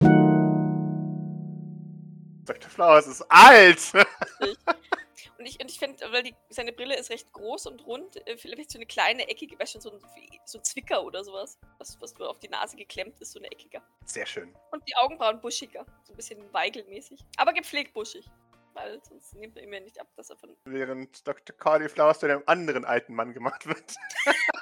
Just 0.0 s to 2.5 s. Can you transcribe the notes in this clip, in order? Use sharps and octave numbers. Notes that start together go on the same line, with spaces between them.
D#3 F#3 A3 D#4 F4 F#5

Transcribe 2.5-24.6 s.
Dr. Flowers ist alt. Und ich, und ich finde, weil die, seine Brille ist recht groß und rund, äh, vielleicht so eine kleine, eckige, weißt du, so ein, so ein Zwicker oder sowas, was, was nur auf die Nase geklemmt ist, so eine eckiger. Sehr schön. Und die Augenbrauen buschiger, so ein bisschen weigelmäßig. Aber gepflegt buschig. Weil sonst nimmt er ihm ja nicht ab, dass er von. Während Dr. Carly Flowers zu einem anderen alten Mann gemacht wird.